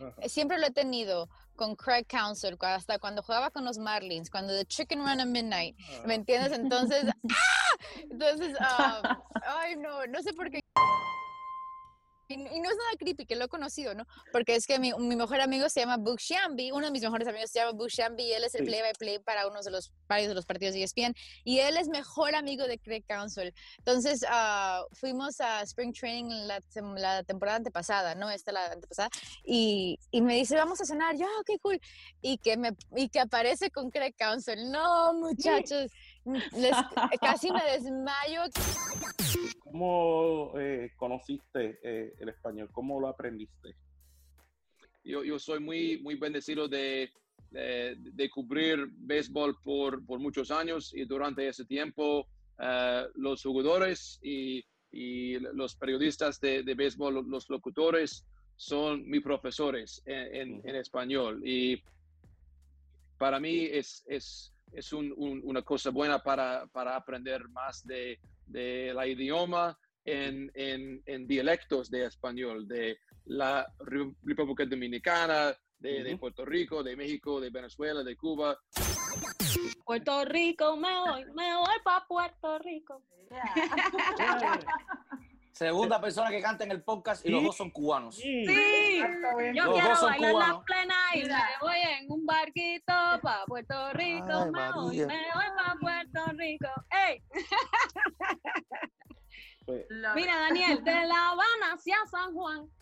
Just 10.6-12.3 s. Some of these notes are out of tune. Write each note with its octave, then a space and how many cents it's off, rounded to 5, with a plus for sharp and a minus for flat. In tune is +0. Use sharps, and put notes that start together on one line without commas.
C6 +0